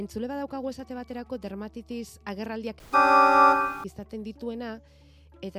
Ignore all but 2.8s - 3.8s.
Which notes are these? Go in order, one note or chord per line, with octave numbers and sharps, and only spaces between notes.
C#4 D4 G4 D#6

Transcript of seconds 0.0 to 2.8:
entzule badaukagu esate baterako dermatitis agerraldiak